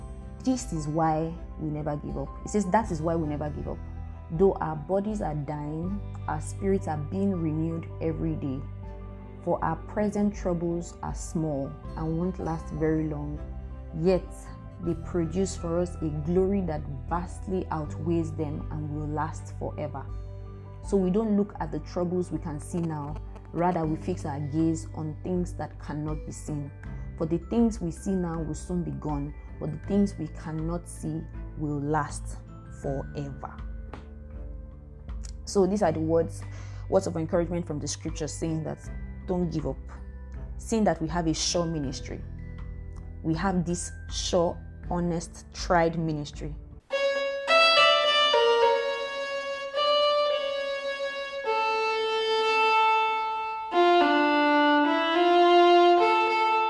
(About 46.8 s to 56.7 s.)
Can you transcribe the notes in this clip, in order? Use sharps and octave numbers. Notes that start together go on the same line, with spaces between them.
C#5
E5
D5
D5
A#4
C#5
D5
C#5
A4
F4
D4
E4
F4
A4
A4